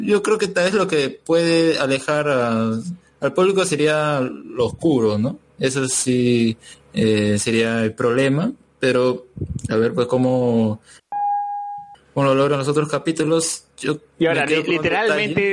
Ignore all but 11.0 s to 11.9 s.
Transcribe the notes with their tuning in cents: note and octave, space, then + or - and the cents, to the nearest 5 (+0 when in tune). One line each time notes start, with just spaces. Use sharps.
G#5 -30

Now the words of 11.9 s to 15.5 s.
cómo lo logran los otros capítulos. Yo Y ahora, li- literalmente detalle.